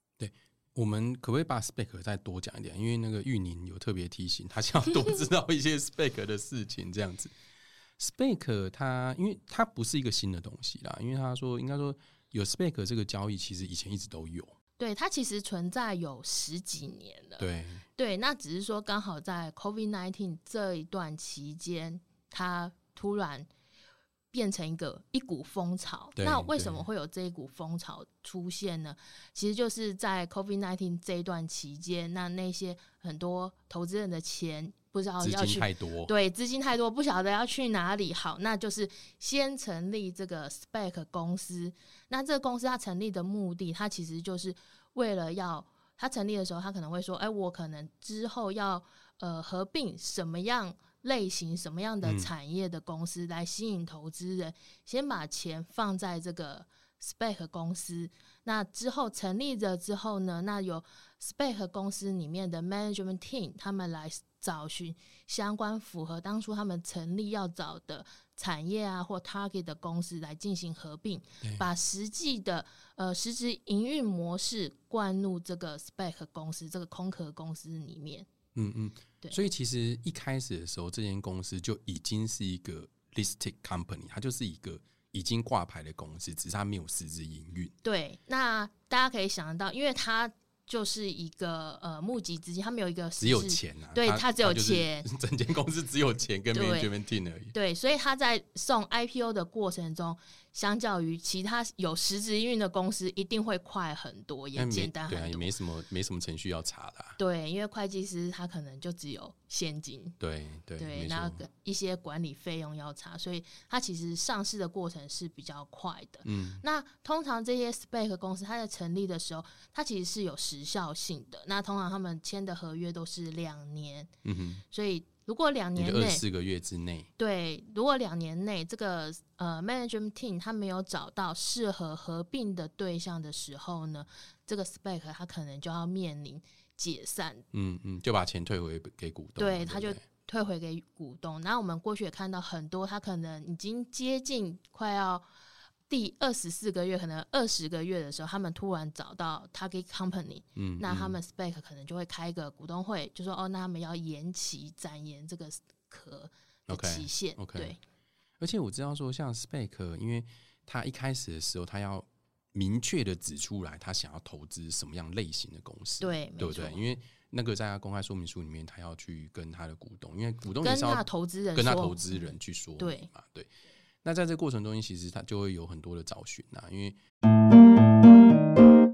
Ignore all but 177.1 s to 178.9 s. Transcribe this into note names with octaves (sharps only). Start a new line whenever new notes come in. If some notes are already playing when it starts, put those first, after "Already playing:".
A2
G3 A#3
A2
G3 A#3
D#3
A#3 D#4 G4 C5